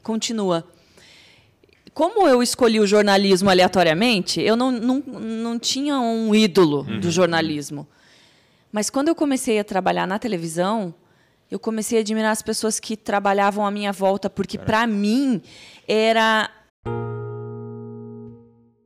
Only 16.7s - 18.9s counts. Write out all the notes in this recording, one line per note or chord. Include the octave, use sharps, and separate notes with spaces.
A#2 A#3 G#4 A#4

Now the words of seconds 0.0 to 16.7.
Continua. Como eu escolhi o jornalismo aleatoriamente, eu não, não, não tinha um ídolo do jornalismo. Mas quando eu comecei a trabalhar na televisão, eu comecei a admirar as pessoas que trabalhavam à minha volta, porque para mim era